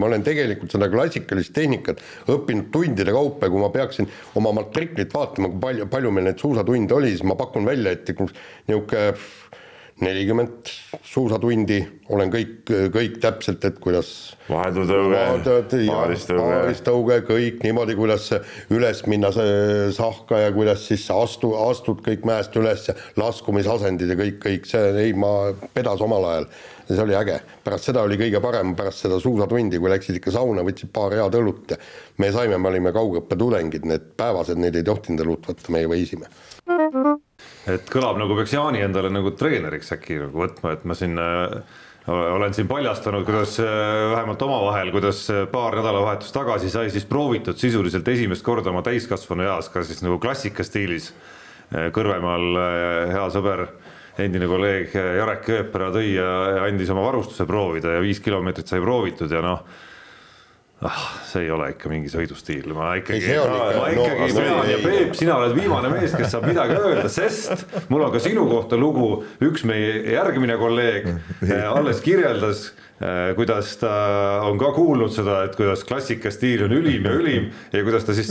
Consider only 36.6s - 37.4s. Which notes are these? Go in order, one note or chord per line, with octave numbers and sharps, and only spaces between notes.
F4
D#4
C4
D4